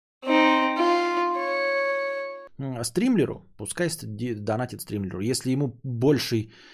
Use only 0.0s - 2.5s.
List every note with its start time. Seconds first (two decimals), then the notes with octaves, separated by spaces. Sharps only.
0.24 C4 D#4
0.78 F4
1.37 C#5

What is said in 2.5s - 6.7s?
стримлеру, пускай донатит стримлеру. Если ему больший